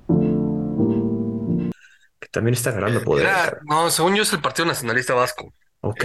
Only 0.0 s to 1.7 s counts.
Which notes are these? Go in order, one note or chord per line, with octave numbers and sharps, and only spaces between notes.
F2 D3 A3
A2 G3 A#3
F2 D3 F3 A#3